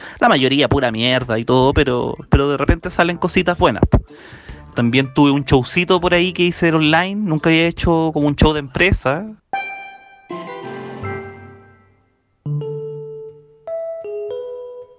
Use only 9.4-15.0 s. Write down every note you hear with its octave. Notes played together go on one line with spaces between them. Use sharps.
G5
F3 E4 F4 C6
G4 B4 B6 C7
C3 A3 A#3 G4
G2 G4 E6 C7
D3
A4
E5
G#4
B4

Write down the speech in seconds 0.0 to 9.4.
La mayoría pura mierda y todo, pero, pero de repente salen cositas buenas. También tuve un showcito por ahí que hice online. Nunca había hecho como un show de empresa.